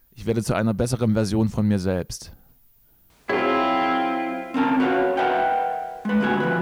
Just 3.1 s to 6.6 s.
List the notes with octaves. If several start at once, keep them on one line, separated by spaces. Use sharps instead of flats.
F#3 C4 E4 F4 G#4 A#4
C4 C#4 A#4 A5
F#4 B4 C#5 F5
A#4 B4 E5 F#5 G5
G#3 B4
D2 G2 A#2 B3 F#4 G#5
F3 B4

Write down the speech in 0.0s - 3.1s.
Ich werde zu einer besseren Version von mir selbst.